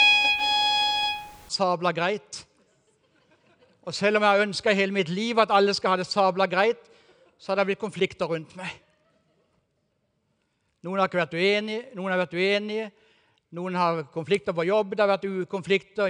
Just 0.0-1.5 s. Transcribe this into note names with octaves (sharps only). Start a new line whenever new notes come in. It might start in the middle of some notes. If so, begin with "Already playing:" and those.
Already playing: G#5
G#5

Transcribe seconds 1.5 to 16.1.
sabla greit. Og selv om jeg har ønska hele mitt liv at alle skal ha det sabla greit, så har det blitt konflikter rundt meg. Noen har ikke vært uenige, noen har vært uenige. Noen har konflikter på jobb, det har vært konflikter